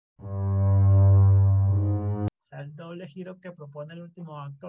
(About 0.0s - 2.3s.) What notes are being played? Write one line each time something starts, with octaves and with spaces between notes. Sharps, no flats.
G2
G#2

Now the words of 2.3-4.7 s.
sea, el doble giro que propone el último acto